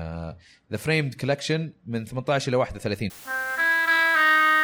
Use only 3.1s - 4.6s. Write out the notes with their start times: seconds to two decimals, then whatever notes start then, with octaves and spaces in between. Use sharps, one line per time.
3.27 C4
3.57 E4
3.87 E4
4.15 D#4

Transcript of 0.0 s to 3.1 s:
The Framed Collection من 18 إلى 31